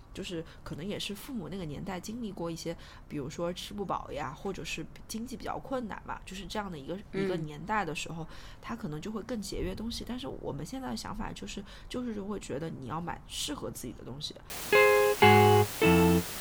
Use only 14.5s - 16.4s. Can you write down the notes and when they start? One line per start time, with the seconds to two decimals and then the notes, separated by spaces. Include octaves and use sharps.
14.73 G#4 C5
15.22 G#2 G#3 F#4 G#4
15.82 F2 C3 E4 A4